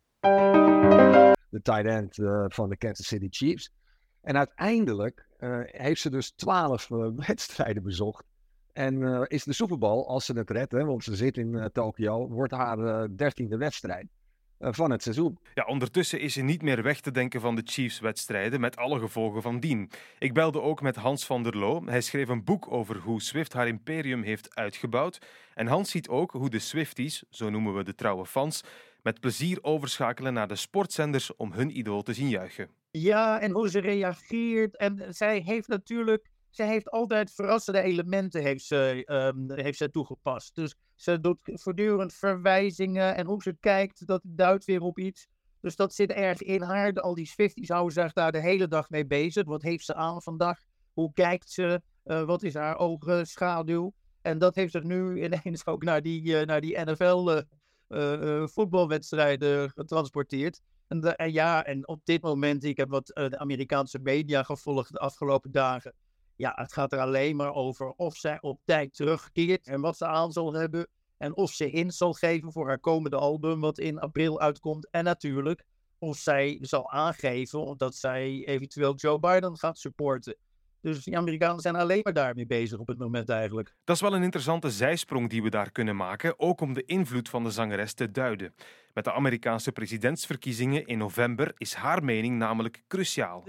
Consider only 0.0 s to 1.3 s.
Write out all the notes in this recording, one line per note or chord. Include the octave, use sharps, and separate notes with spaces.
G3 G5
G3
D#4
D#4
G2
D#5
C4
G3 F5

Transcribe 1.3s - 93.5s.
de tight end van de Kansas City Chiefs. En uiteindelijk uh, heeft ze dus twaalf uh, wedstrijden bezocht. En uh, is de Super Bowl, als ze het redt, want ze zit in Tokio, wordt haar dertiende wedstrijd van het seizoen. Ja, ondertussen is ze niet meer weg te denken van de Chiefs-wedstrijden, met alle gevolgen van dien. Ik belde ook met Hans van der Loo. Hij schreef een boek over hoe Swift haar imperium heeft uitgebouwd. En Hans ziet ook hoe de Swifties, zo noemen we de trouwe fans, met plezier overschakelen naar de sportzenders om hun idool te zien juichen. Ja, en hoe ze reageert. En zij heeft natuurlijk, zij heeft altijd verrassende elementen heeft ze, um, heeft ze toegepast. Dus ze doet voortdurend verwijzingen en hoe ze kijkt, dat duidt weer op iets. Dus dat zit erg in haar. Al die Swifties houden zich daar de hele dag mee bezig. Wat heeft ze aan vandaag? Hoe kijkt ze? Uh, wat is haar oogschaduw? En dat heeft zich nu ineens ook naar die, uh, naar die NFL uh, voetbalwedstrijden getransporteerd. En, en ja, en op dit moment, ik heb wat eh, de Amerikaanse media gevolgd de afgelopen dagen. Ja, het gaat er alleen maar over of zij op tijd terugkeert en wat ze aan zal hebben. En of ze in zal geven voor haar komende album, wat in april uitkomt. En natuurlijk of zij zal aangeven dat zij eventueel Joe Biden gaat supporten. Dus de Amerikanen zijn alleen maar daarmee bezig op het moment eigenlijk. Dat is wel een interessante zijsprong die we daar kunnen maken, ook om de invloed van de zangeres te duiden. Met de Amerikaanse presidentsverkiezingen in november is haar mening namelijk cruciaal.